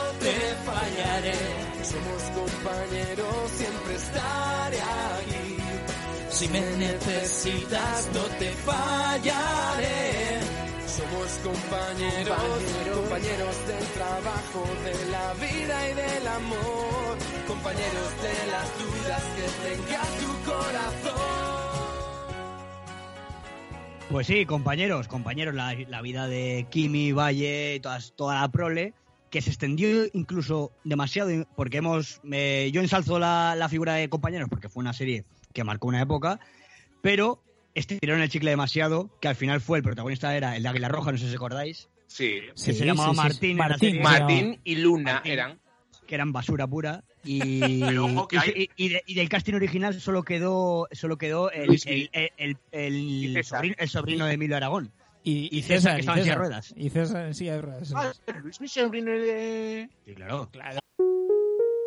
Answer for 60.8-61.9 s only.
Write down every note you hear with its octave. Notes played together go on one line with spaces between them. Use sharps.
F#4
G#4
A#4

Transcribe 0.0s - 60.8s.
te fallaré. Somos compañeros, siempre estaré aquí. Si me necesitas, no te fallaré. Somos compañeros, compañeros del trabajo, de la vida y del amor. Compañeros de las dudas que tenga tu corazón. Pues sí, compañeros, compañeros, la, la vida de Kimi, Valle, todas, toda la prole, que se extendió incluso demasiado, porque hemos, eh, yo ensalzo la, la figura de compañeros porque fue una serie que marcó una época, pero estiraron el chicle demasiado, que al final fue el protagonista era el de Águila Roja, no sé si acordáis, Sí. que se llamaba Martín, la Martín. Martín y Luna Martín. eran. que eran basura pura y, y- hay- y- y de- y del casting original solo quedó solo quedó el, el, sobrino, el sobrino de Emilio Aragón y, y César, que estaba en silla de César. ruedas. Y César en silla de ruedas. Ah, Luis mi sobrino de... Sí, claro. Claro.